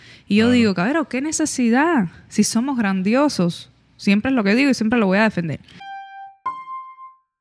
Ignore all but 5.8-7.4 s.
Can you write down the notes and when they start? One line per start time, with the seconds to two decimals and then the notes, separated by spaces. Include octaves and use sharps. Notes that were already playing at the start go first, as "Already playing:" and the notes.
Already playing: G5
6.46 C6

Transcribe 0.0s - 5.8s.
Y yo Claro. digo, cabrón, ¿qué necesidad? Si somos grandiosos, siempre es lo que digo y siempre lo voy a defender,